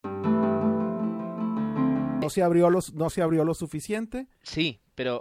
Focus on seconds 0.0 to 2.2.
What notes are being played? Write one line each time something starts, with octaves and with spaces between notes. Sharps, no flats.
G2
E3 A3
G2
E3 A3
F3
A3 E4
F3
A3 E4
D2
D3 F3 C4 F4
D2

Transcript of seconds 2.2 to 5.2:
no se abrió los no se abrió lo suficiente Sí, pero...